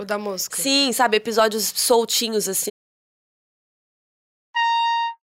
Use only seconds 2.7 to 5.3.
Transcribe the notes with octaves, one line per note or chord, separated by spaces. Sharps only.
A#5